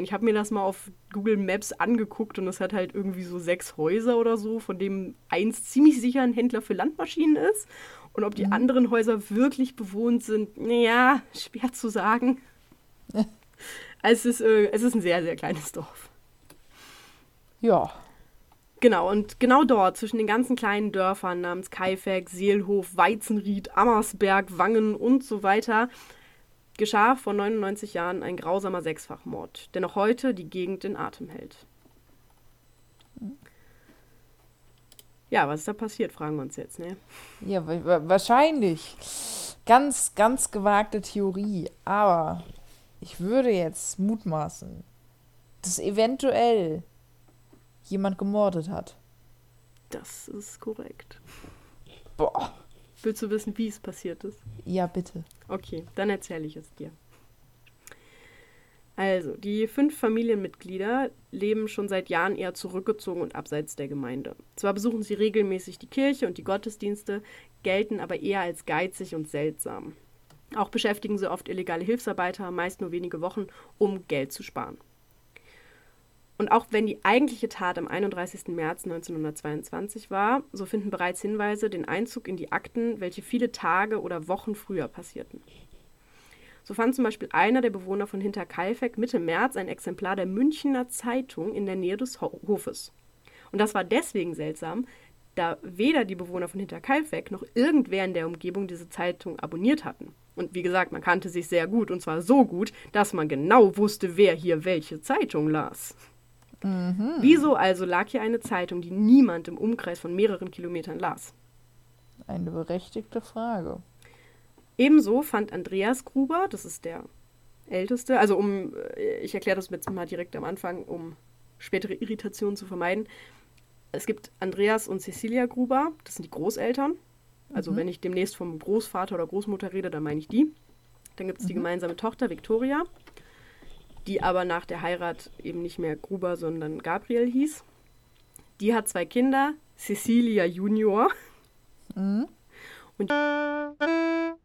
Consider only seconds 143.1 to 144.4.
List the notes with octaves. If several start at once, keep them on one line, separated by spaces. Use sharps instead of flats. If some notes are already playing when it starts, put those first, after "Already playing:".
Already playing: D4
D4
E4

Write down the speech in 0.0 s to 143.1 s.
Ich habe mir das mal auf Google Maps angeguckt und es hat halt irgendwie so sechs Häuser oder so, von dem eins ziemlich sicher ein Händler für Landmaschinen ist. Und ob die mhm. anderen Häuser wirklich bewohnt sind, naja, schwer zu sagen. Es, ist, äh, es ist ein sehr, sehr kleines Dorf. Ja. Genau, und genau dort, zwischen den ganzen kleinen Dörfern namens Kaifek, Seelhof, Weizenried, Ammersberg, Wangen und so weiter, geschah vor 99 Jahren ein grausamer Sechsfachmord, der noch heute die Gegend in Atem hält. Ja, was ist da passiert, fragen wir uns jetzt, ne? Ja, wahrscheinlich. Ganz, ganz gewagte Theorie, aber ich würde jetzt mutmaßen, dass eventuell jemand gemordet hat. Das ist korrekt. Boah. Willst du wissen, wie es passiert ist? Ja, bitte. Okay, dann erzähle ich es dir. Also, die fünf Familienmitglieder leben schon seit Jahren eher zurückgezogen und abseits der Gemeinde. Zwar besuchen sie regelmäßig die Kirche und die Gottesdienste, gelten aber eher als geizig und seltsam. Auch beschäftigen sie oft illegale Hilfsarbeiter, meist nur wenige Wochen, um Geld zu sparen. Und auch wenn die eigentliche Tat am 31. März 1922 war, so finden bereits Hinweise den Einzug in die Akten, welche viele Tage oder Wochen früher passierten. So fand zum Beispiel einer der Bewohner von Hinterkaifeck Mitte März ein Exemplar der Münchner Zeitung in der Nähe des Hofes. Und das war deswegen seltsam, da weder die Bewohner von Hinterkaifeck noch irgendwer in der Umgebung diese Zeitung abonniert hatten. Und wie gesagt, man kannte sich sehr gut, und zwar so gut, dass man genau wusste, wer hier welche Zeitung las. Mhm. Wieso also lag hier eine Zeitung, die niemand im Umkreis von mehreren Kilometern las? Eine berechtigte Frage. Ebenso fand Andreas Gruber, das ist der älteste. Also um, äh, ich erkläre das jetzt mal direkt am Anfang, um spätere Irritationen zu vermeiden. Es gibt Andreas und Cecilia Gruber, das sind die Großeltern. Also mhm. wenn ich demnächst vom Großvater oder Großmutter rede, dann meine ich die. Dann gibt es mhm. die gemeinsame Tochter Victoria, die aber nach der Heirat eben nicht mehr Gruber, sondern Gabriel hieß. Die hat zwei Kinder, Cecilia Junior mhm. und